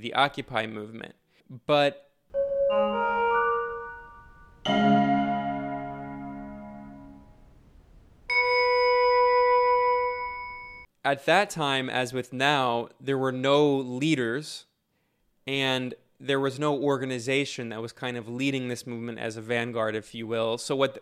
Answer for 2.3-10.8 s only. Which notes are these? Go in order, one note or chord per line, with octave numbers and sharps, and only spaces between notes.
C#5
C#5
G#3 F7
A#4
D6 F#6
C#3 G#3 F5 F#7
B4 C#7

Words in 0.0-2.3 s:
the Occupy movement. But